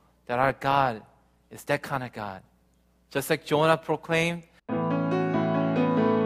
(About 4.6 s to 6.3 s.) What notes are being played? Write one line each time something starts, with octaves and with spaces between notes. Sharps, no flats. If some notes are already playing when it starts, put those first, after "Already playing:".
A2 E3 B3
C#4
F#4
A2 E3 E4
C#4
B3
A2 E3 A3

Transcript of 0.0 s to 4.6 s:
that our God is that kind of God. Just like Jonah proclaimed,